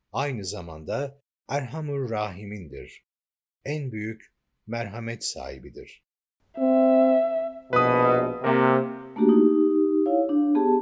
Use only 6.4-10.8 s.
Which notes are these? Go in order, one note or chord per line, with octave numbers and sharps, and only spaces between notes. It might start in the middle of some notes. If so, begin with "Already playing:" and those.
C4 E5
A#1 B2 B4 D#6
C3 A#3 A#4
A3 A#3 D4 F#4 G4
D#4 G4
E4 C#5 F5
D4
B3 G4 G#4 A5